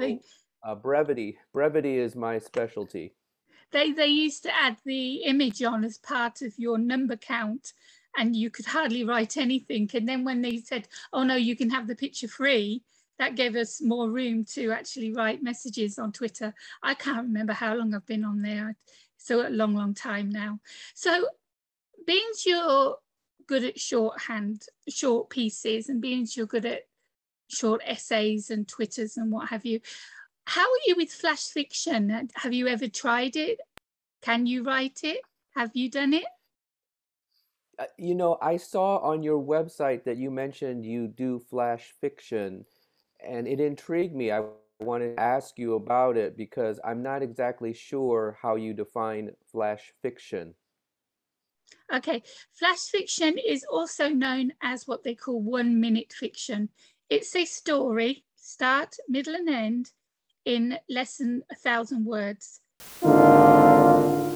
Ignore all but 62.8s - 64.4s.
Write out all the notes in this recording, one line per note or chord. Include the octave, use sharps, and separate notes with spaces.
G#1 D3 A#3 D#4 F4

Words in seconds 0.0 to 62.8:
They... uh, brevity. Brevity is my specialty they they used to add the image on as part of your number count and you could hardly write anything. And then when they said oh no you can have the picture free that gave us more room to actually write messages on twitter. I can't remember how long i've been on there. So a long long time now. So being you're good at shorthand short pieces and being you're good at short essays and twitters and what have you how are you with flash fiction? Have you ever tried it? Can you write it? Have you done it? Uh, you know, I saw on your website that you mentioned you do flash fiction, and it intrigued me. I wanted to ask you about it because I'm not exactly sure how you define flash fiction. Okay, flash fiction is also known as what they call one minute fiction. It's a story, start, middle, and end, in less than a thousand words.